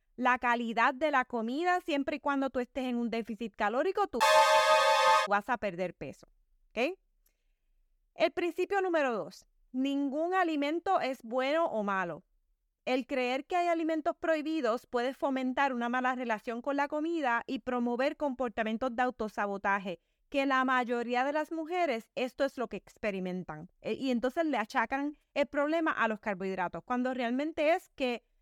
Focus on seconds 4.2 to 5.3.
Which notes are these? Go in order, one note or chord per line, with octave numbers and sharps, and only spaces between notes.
C5 C#5 D#5 G#5 A5